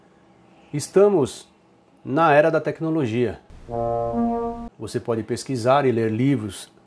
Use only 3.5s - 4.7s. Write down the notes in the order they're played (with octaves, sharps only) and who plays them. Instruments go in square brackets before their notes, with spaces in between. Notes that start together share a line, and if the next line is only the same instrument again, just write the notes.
[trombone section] A#2
A#3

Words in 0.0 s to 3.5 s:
Estamos na era da tecnologia.